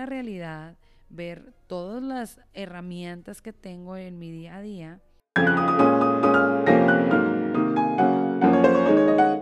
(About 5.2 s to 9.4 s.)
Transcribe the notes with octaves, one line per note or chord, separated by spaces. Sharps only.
F2 C#3 F3 G#6
F#6
D#6
D#6
A#2 G#3 C#4 D#6
D#6
A#2 G#3 C#4 D#6
F6
F2 C3 F3 A#3 C#4 A#6
F#6
G#2 F#3 A#3 F6
C3 D#3 A#3 D#6
G#5
C#3 F#3 A#3 C#4 F#5
F#2 F3 A#3 C#4 F#5
C#5
C5
C#5
D#3 G#3 D#4 C#5
C#5
D#5
F#5